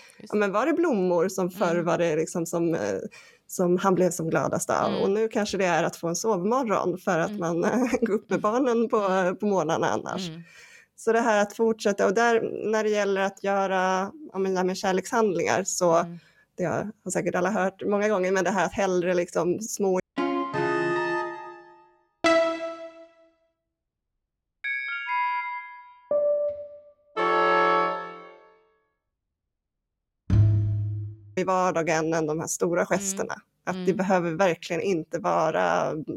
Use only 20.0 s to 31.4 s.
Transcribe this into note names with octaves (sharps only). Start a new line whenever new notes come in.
C#4 F4 C6
C#3 E3 F4 G#4 D#5 A5
A#5
E4 E5
G#6 C#7 D7
F6 F7
B5 C7 D#7
D5
F3 D#4 G4 A4 C#5
G#2 E4